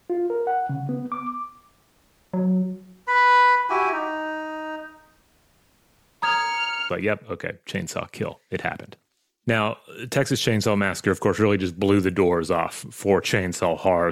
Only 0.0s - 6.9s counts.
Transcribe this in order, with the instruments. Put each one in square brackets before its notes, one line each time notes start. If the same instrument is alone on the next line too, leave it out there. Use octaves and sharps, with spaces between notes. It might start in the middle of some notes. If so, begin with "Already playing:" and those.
[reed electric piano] F4
A#4
F#5
C#3
B3
D6
[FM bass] F#3
[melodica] B4 B5
E4 F#4 G4 G#5
D#4
[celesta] A#5 D#6 G#6 [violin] F6 C#7